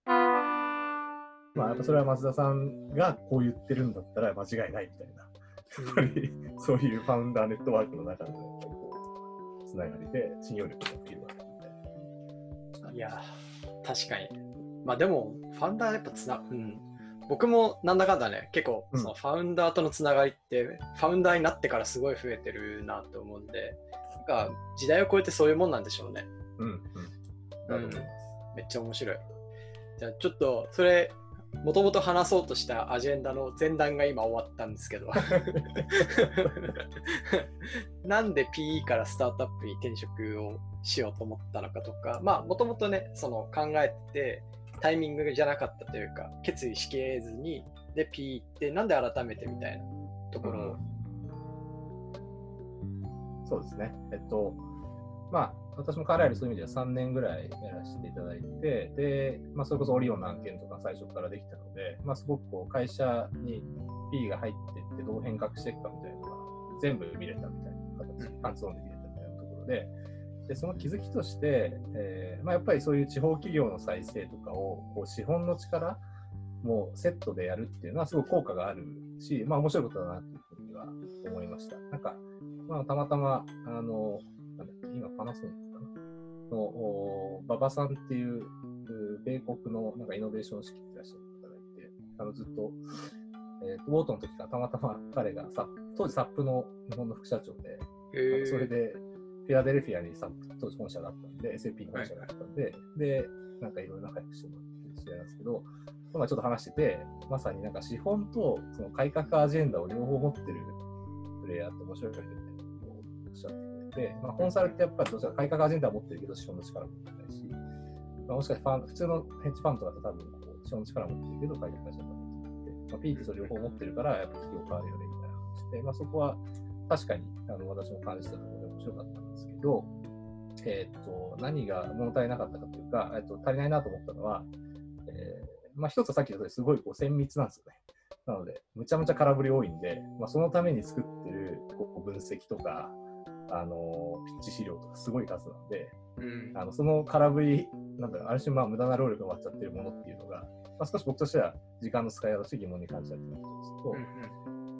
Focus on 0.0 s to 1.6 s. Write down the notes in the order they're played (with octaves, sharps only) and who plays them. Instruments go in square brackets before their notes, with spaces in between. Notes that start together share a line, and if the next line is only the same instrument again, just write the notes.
[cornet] B3 [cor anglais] F4
[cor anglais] D4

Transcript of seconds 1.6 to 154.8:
まあ、やっぱそれは松田さんがこう言ってるんだったら間違いないみたいな、やっぱりそういうファウンダーネットワークの中でつながりで信用力が起きるわけで、した。いや、確かに。まあでも、ファウンダーやっぱつな、うん。僕もなんだかんだね、結構、うんそのファウンダーとのつながりって、ファウンダーになってからすごい増えてるなと思うんで、なんか時代を超えてそういうもんなんでしょうね。うん、うん。だと思います。めっちゃ面白い。じゃあちょっと、それ、もともと話そうとしたアジェンダの前段が今終わったんですけど。なんで PE からスタートアップに転職をしようと思ったのかとか、まあ、もともとね、その考えてて、タイミングじゃなかったというか、決意しきれずに、で、PE ってなんで改めてみたいな ところを。そうですね。えっと、まあ、私もカラールそういう意味では3年ぐらいやらせていただいて、で、まあ、それこそオリオンの案件とか最初からできたので、まあ、すごくこう会社に P が入っていってどう変革していくかみたいなのが全部見れたみたいな形、うんハンズオンで見れたみたいなところで、でその気づきとして、えーまあ、やっぱりそういう地方企業の再生とかをこう資本の力もセットでやるっていうのはすごく効果があるし、まあ面白いことだなというふうには思いました。なんか、まあたまたま、あの、なんだっけ今パナソニックかな。の、お馬場さんっていう、う米国のなんかイノベーション式ってらっしゃる方がいて、あのずっと、えーとウォートの時からたまたま彼がさ、当時サップの日本の副社長で、それで、フィラデルフィアにさ当時本社があったんで、SAP の本社があったんで、で、なんかいろいろ仲良くしてもらってる試合なんですけど、今ちょっと話してて、まさになんか資本とその改革アジェンダを両方持ってるプレイヤーって面白いよねみたいなことをおっしゃってくれて、まあ、コンサルってやっぱりどうしても改革アジェンダは持ってるけど、資本の力持ってないし、まあ、もしかしてファン普通のヘッジファンドだと多分こう資本の力持ってるけど、改革アジェンダ持ってなくて、まあ、ってそれ両方持ってるから、やっぱ企業変わるよねみたいな話で、まあ、そこは確かにあの私も感じたところで面白かったんですけど、えーっと何が物足りなかったかというか、えーっと足りないなと思ったのは、えーまあ、一つはさっき言った通りすごいこう綿密なんですよね。なので、むちゃむちゃ空振り多いんで、まあ、そのために作ってるこう分析とか、あのピッチ資料とかすごい数なんで、うん。あのその空振り、なんだろう、ある種まあ無駄な労力が終わっちゃってるものっていうのが、まあ、少し僕としては時間の使い方として疑問に感じたっていうのが一つと、うん。